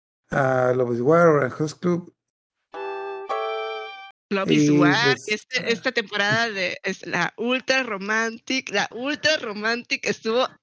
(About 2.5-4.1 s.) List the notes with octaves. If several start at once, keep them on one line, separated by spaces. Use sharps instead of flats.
E3 G4 A5
G4 A4 C#5 E5 G5 D6